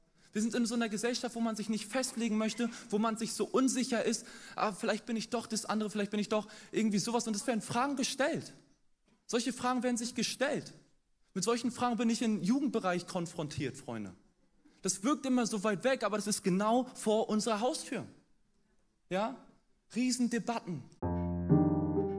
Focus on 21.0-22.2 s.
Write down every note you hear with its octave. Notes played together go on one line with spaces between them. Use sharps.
F2
D#3 G3 D4
G3